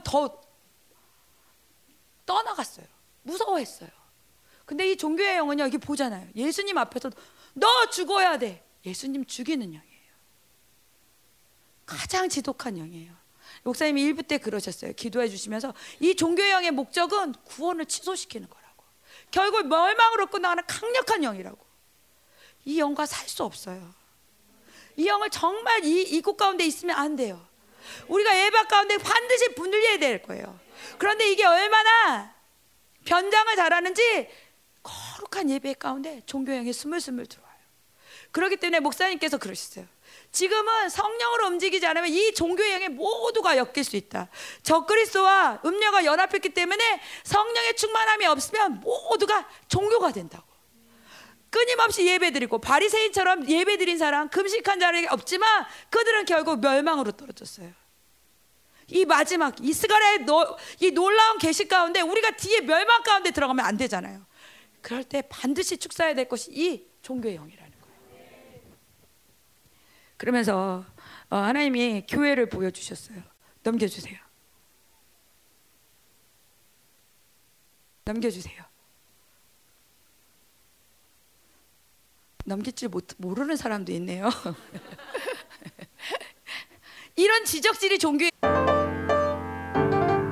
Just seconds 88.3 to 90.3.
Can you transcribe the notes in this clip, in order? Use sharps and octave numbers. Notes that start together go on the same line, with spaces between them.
F2 D#3 A3 D5
C5
D5
D5
A1 G2 D3 A3 G4
G4
F4
G4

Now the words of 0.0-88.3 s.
더 떠나갔어요. 무서워했어요. 근데 이 종교의 영은요, 이게 보잖아요. 예수님 앞에서 너 죽어야 돼. 예수님 죽이는 영이에요. 가장 지독한 영이에요. 목사님이 일부 때 그러셨어요. 기도해 주시면서 이 종교형의 목적은 구원을 취소시키는 거라고. 결국 멸망으로 끝나가는 강력한 영이라고. 이 영과 살수 없어요. 이 영을 정말 이 이곳 가운데 있으면 안 돼요. 우리가 예배 가운데 반드시 분들려야 될 거예요. 그런데 이게 얼마나 변장을 잘하는지 거룩한 예배 가운데 종교형이 스물스물 들어와요. 그렇기 때문에 목사님께서 그러셨어요. 지금은 성령으로 움직이지 않으면 이 종교형에 모두가 엮일 수 있다. 적그리스도와 음녀가 연합했기 때문에 성령의 충만함이 없으면 모두가 종교가 된다고. 끊임없이 예배드리고 바리새인처럼 예배드린 사람, 금식한 자는 없지만 그들은 결국 멸망으로 떨어졌어요. 이 마지막 이스라엘 이 놀라운 계시 가운데 우리가 뒤에 멸망 가운데 들어가면 안 되잖아요. 그럴 때 반드시 축사해야 될 것이 이 종교의 거예요. 그러면서 어, 하나님이 교회를 보여주셨어요. 넘겨주세요. 넘겨주세요. 넘길 줄 모르는 사람도 있네요. 이런 지적질이 종교의